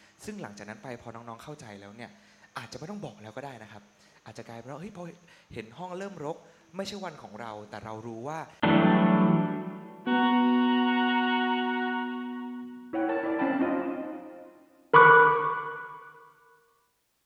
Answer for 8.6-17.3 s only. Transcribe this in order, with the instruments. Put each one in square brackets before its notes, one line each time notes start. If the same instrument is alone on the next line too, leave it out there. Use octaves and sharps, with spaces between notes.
[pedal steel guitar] E3 F#3 G3 A3 D4
[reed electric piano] B3 [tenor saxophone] F#4 [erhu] A#5
[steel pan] E4 C#5 F#5 G5
A#4 C#5 A5
E4 D5
C4 C#4 F5 G5 A5 B5
C4 D#4 F4 D#5
[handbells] A#4 B5 C#6 D6 F#6